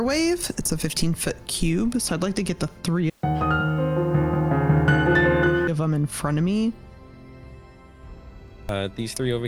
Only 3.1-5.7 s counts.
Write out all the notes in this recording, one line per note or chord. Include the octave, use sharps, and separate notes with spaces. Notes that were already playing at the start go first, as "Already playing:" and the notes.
D#2 F#5
D#2 D#6
F6
D#2
C4
F3
D#2
D#2
C#3
D#2
D#2 F#6
F3
A6
C4
F3 F#6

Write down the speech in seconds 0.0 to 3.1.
Wave. It's a 15 foot cube. So I'd like to get the three